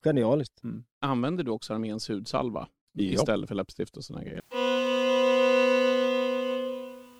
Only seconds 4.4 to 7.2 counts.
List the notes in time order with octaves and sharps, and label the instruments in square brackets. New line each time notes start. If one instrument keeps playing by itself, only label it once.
[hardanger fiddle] B3 C5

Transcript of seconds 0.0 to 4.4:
Genialiskt. Använder du också arméns hudsalva? Istället för läppstift och sådana grejer.